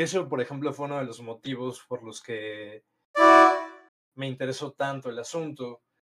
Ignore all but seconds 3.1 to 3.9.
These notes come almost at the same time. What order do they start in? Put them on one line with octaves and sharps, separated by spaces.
D5 E4 F#4